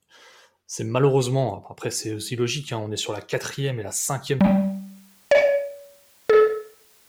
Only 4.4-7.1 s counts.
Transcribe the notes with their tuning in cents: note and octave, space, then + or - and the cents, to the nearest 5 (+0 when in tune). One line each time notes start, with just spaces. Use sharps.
G3 -15
C#5 +35
A4 -30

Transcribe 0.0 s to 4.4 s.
c'est malheureusement, après c'est aussi logique, hein, on est sur la quatrième et la cinquième